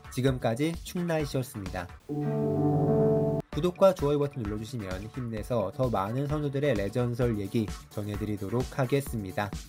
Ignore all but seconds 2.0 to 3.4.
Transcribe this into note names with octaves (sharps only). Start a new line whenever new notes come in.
D3
A3
G2
D3
A1
A3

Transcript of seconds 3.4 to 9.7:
구독과 좋아요 버튼 눌러주시면 힘내서 더 많은 선수들의 레전설 얘기 전해드리도록 하겠습니다.